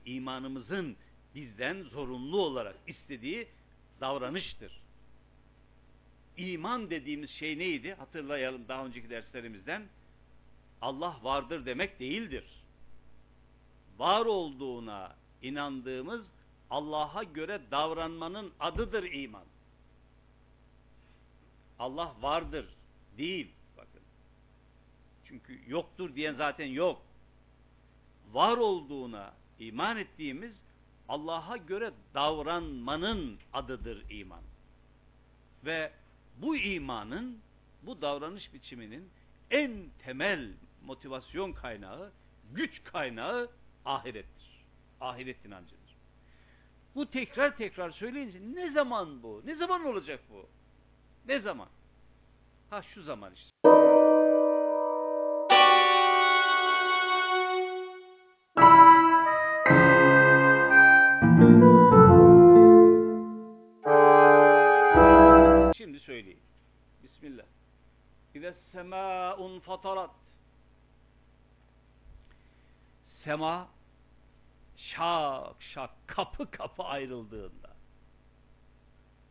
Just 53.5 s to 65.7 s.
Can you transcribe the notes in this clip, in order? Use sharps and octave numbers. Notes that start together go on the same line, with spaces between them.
D#4 B4 D5 D#5
F#4 G4 D5 C#6
E4 B5 E6
D#5
C#2 C5 B6
G5
A#2 E3
A2 F3 A#3 D4
B4
F1 F#2 A4
A1 F4
A3
D3 G#4 F#5 G5
B1 G2 E4